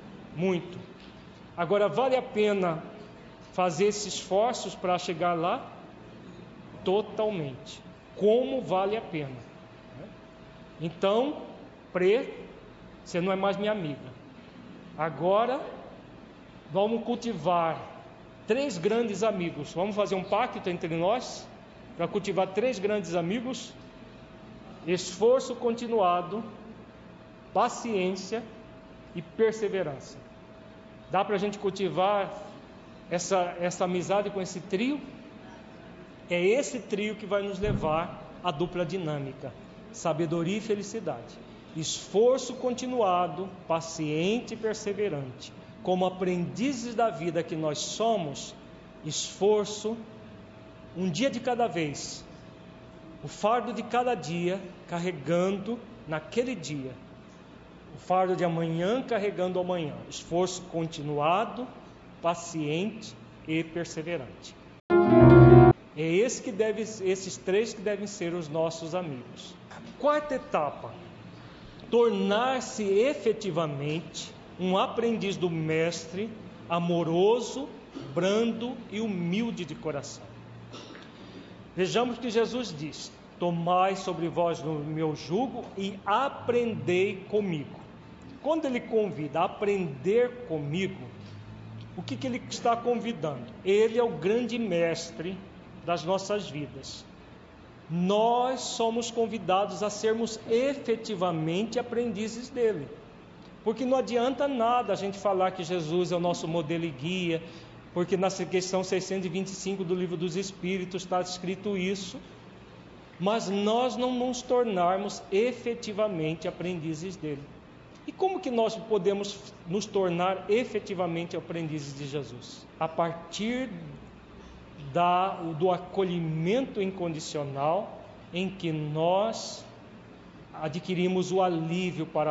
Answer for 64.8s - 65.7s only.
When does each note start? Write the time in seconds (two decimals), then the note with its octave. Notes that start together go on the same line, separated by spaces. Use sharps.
64.90 G#3 F4
65.05 B2 E4
65.20 C2
65.30 F4
65.35 B2
65.50 F#4